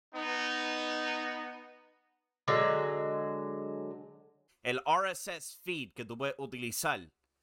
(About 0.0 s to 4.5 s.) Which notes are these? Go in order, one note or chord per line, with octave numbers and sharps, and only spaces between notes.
B3 D#4
D3 F#3 G#3